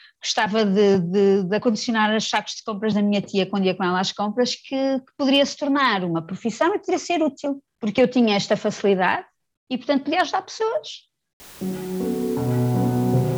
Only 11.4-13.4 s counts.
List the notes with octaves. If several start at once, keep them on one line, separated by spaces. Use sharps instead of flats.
F#3
B3 F#4 A4
B2
F#3 B3
C3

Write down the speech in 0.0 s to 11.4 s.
Gostava de, de, de acondicionar os sacos de compras da minha tia quando ia com ela às compras, que, que poderia se tornar uma profissão e poderia ser útil, porque eu tinha esta facilidade e, portanto, podia ajudar pessoas